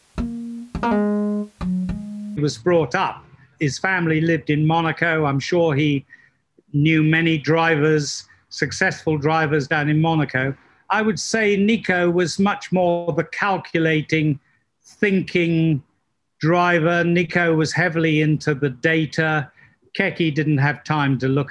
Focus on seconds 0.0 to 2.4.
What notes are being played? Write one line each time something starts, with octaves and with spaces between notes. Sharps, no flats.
A#3
G#3
A#3
G#3
F#3
G#3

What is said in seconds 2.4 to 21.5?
was brought up, his family lived in Monaco. I'm sure he knew many drivers successful drivers down in Monaco. I would say Nico was much more the calculating, thinking driver. Nico was heavily into the data. Keke didn't have time to look